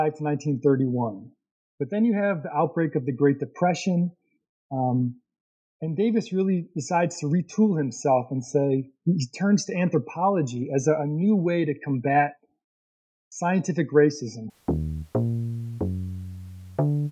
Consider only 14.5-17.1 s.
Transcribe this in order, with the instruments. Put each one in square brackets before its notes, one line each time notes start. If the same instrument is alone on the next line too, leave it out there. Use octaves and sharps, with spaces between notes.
[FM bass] D#2
A#2
F#2
D3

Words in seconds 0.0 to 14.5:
to 1931. But then you have the outbreak of the Great Depression. Um, and Davis really decides to retool himself and say he turns to anthropology as a, a new way to combat scientific racism.